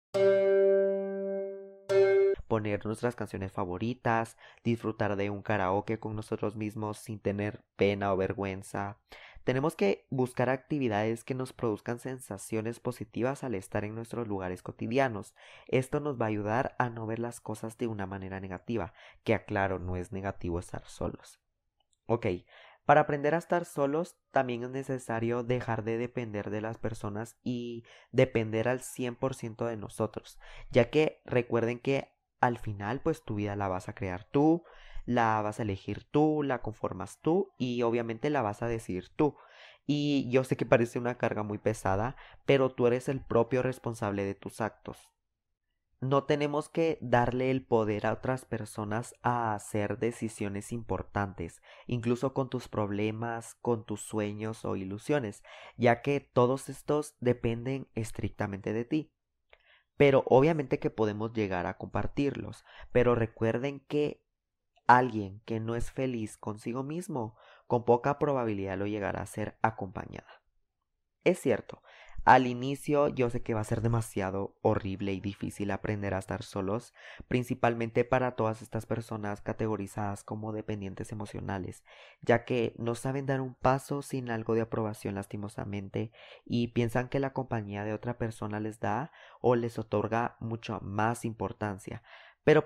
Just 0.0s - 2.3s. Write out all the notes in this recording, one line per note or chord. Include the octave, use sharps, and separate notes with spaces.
G3
G3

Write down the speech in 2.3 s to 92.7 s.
poner nuestras canciones favoritas, disfrutar de un karaoke con nosotros mismos sin tener pena o vergüenza. Tenemos que buscar actividades que nos produzcan sensaciones positivas al estar en nuestros lugares cotidianos. Esto nos va a ayudar a no ver las cosas de una manera negativa, que aclaro, no es negativo estar solos. Ok, para aprender a estar solos también es necesario dejar de depender de las personas y depender al 100% de nosotros, ya que recuerden que al final pues tu vida la vas a crear tú, la vas a elegir tú, la conformas tú y obviamente la vas a decidir tú. Y yo sé que parece una carga muy pesada, pero tú eres el propio responsable de tus actos no tenemos que darle el poder a otras personas a hacer decisiones importantes, incluso con tus problemas, con tus sueños o ilusiones, ya que todos estos dependen estrictamente de ti. Pero obviamente que podemos llegar a compartirlos, pero recuerden que alguien que no es feliz consigo mismo, con poca probabilidad lo llegará a ser acompañada. Es cierto, al inicio yo sé que va a ser demasiado horrible y difícil aprender a estar solos, principalmente para todas estas personas categorizadas como dependientes emocionales, ya que no saben dar un paso sin algo de aprobación lastimosamente y piensan que la compañía de otra persona les da o les otorga mucho más importancia. Pero